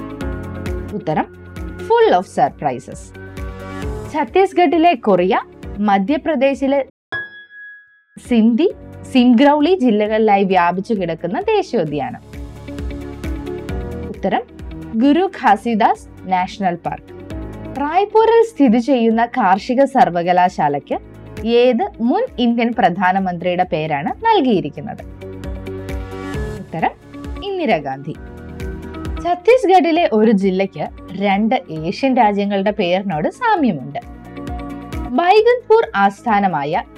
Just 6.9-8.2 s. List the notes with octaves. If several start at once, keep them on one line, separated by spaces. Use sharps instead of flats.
G#6